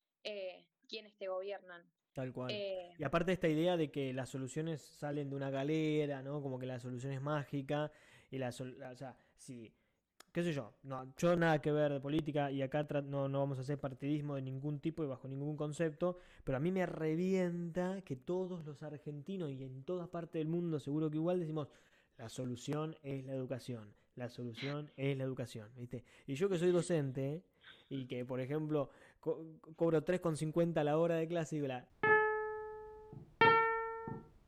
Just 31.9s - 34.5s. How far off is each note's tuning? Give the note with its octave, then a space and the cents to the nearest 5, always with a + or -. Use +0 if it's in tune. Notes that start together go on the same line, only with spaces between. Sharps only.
A4 -40
A4 +45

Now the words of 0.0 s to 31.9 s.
eh, quiénes te gobiernan. Tal cual. Eh, y aparte esta idea de que las soluciones salen de una galera, ¿no? Como que la solución es mágica. Y la, o sea, sí, qué sé yo, no, yo nada que ver de política y acá no, no vamos a hacer partidismo de ningún tipo y bajo ningún concepto, pero a mí me revienta que todos los argentinos y en todas partes del mundo seguro que igual decimos, la solución es la educación. La solución es la educación, ¿viste? Y yo que soy docente y que, por ejemplo, cobro 3,50 a la hora de clase, digo,